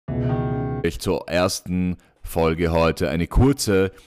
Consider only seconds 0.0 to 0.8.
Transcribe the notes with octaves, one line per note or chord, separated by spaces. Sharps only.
C#2 B2 E3 G#3
E3
D#3
C#3